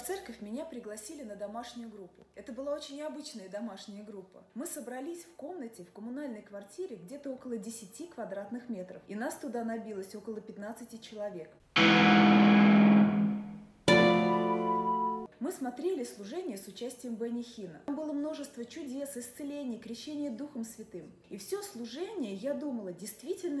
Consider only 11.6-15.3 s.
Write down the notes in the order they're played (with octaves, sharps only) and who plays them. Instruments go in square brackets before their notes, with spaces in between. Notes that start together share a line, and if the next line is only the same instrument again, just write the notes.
[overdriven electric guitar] G#2 E3
[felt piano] F3 [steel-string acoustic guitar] A3 F#4 F5 [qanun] D5 [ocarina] B5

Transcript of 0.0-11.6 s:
в церковь, меня пригласили на домашнюю группу. Это была очень необычная домашняя группа. Мы собрались в комнате в коммунальной квартире где-то около 10 квадратных метров. И нас туда набилось около 15 человек.